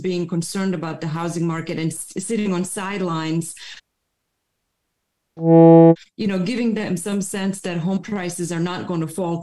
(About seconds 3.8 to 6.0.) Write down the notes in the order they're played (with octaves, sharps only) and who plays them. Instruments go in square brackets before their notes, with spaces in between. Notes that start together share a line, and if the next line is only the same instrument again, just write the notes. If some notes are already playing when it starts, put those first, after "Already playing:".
[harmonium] E3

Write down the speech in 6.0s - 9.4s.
you know, giving them some sense that home prices are not going to fall